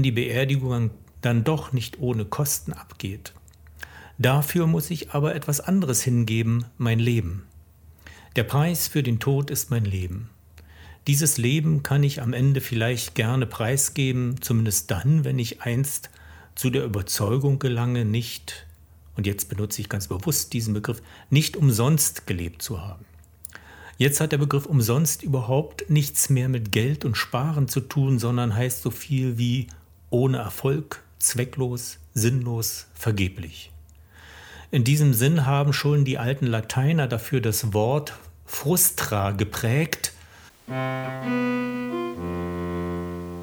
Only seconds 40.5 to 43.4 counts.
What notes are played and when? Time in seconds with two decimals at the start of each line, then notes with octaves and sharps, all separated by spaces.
40.69 C3
41.23 B3
41.90 F4
42.19 F2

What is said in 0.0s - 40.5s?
die Beerdigung dann doch nicht ohne Kosten abgeht. Dafür muss ich aber etwas anderes hingeben, mein Leben. Der Preis für den Tod ist mein Leben. Dieses Leben kann ich am Ende vielleicht gerne preisgeben, zumindest dann, wenn ich einst zu der Überzeugung gelange, nicht, und jetzt benutze ich ganz bewusst diesen Begriff, nicht umsonst gelebt zu haben. Jetzt hat der Begriff umsonst überhaupt nichts mehr mit Geld und Sparen zu tun, sondern heißt so viel wie ohne Erfolg, zwecklos, sinnlos, vergeblich. In diesem Sinn haben schon die alten Lateiner dafür das Wort frustra geprägt.